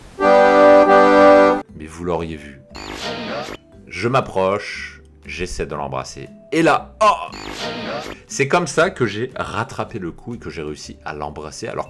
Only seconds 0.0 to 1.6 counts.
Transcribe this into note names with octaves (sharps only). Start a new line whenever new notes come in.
G3 B3 D4 G4
G3 B3 D4 G4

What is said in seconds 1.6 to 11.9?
Mais vous l'auriez vu. Je m'approche, j'essaie de l'embrasser. Et là, oh C'est comme ça que j'ai rattrapé le coup et que j'ai réussi à l'embrasser, alors